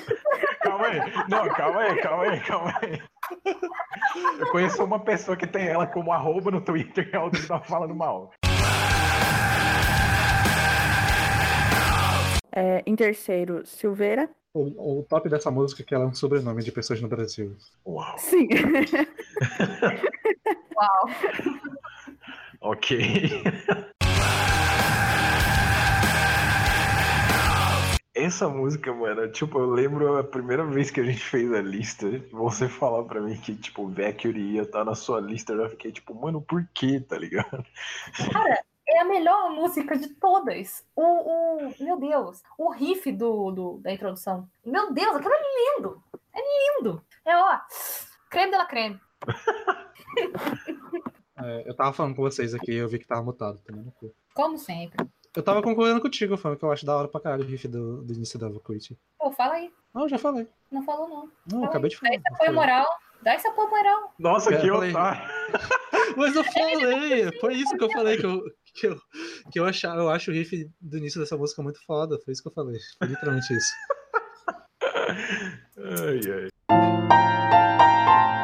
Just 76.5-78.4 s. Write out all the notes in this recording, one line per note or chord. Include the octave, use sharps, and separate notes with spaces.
A2 F3 F5 A5
G5 A#5
F5 A5
G5 A#5
A5 C6